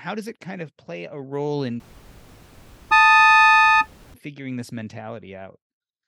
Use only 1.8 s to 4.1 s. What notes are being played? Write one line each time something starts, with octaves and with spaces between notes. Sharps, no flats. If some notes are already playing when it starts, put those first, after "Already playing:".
A5 D#6